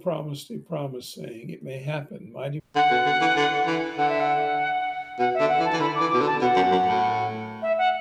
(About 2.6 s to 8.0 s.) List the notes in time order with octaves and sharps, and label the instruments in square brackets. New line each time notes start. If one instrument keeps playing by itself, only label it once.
[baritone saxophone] D3 [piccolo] F#5
[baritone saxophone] B2
D3
E3
D3
E3
[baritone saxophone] D3 [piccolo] F#5
[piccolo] E5
F#5
[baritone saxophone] B2 [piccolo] F#5
[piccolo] E5
[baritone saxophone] D3
[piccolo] F#5
[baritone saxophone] E3
[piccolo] A5
[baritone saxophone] E3
[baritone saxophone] D3 [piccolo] B5
[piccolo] D6
[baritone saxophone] E3
[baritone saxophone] B2 [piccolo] D6
[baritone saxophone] D3
[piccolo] A5
[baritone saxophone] B2 [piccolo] F#5
[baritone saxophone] F#2
F#2
A2
[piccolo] E5
F#5